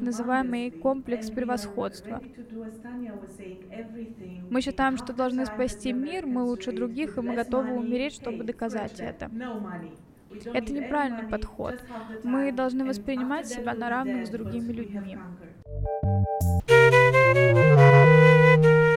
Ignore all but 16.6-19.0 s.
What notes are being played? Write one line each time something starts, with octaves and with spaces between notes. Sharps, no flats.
C3 A#4
B4
C5
A#2
B2 C#5
A#2
C5
D#3
D3
C#3 B4
C#3
D#3
A#4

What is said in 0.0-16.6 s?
называемый комплекс превосходства. Мы считаем, что должны спасти мир, мы лучше других, и мы готовы умереть, чтобы доказать это. Это неправильный подход. Мы должны воспринимать себя на равных с другими людьми.